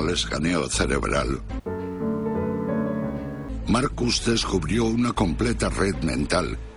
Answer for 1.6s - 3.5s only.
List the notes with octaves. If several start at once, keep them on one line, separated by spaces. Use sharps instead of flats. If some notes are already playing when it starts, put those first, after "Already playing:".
F#2 A4
D3 A3
A4
F#2 B4
D3 A3 C#5
C#5
C#2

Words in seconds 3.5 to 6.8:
Marcus descubrió una completa red mental